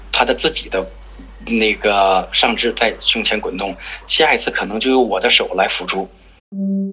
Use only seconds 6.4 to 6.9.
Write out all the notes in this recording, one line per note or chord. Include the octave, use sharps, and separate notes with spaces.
G3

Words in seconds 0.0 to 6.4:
他的自己的那个上肢在胸前滚动，下一次可能就由我的手来辅助，